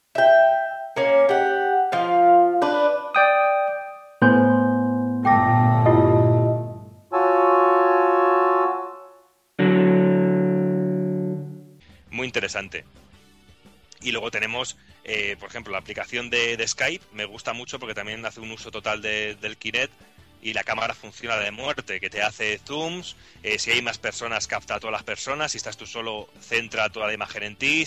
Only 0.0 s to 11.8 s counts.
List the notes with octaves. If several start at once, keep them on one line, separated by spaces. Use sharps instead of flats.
E5 G5
A#3 C#4
G4 F#5
F3 F4 F5
D4 B4
D5 G5 D#6
A2 B3 C5 G#5 C6 G6
G1 A#2 A3 G5 D6 A#6
E4 F4 G4 D#5
F4 F#4 C#5 G#5 A5 E6
D3 F#3